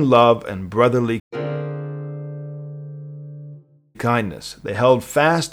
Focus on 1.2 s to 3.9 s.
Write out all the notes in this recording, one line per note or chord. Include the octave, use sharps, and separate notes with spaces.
D3 C4 F4 G#4 A#4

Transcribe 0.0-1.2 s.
love and brotherly